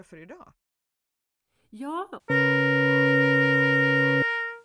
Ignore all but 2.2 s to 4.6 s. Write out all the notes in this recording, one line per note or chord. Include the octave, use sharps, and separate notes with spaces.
C#3 C#4 A#4 B4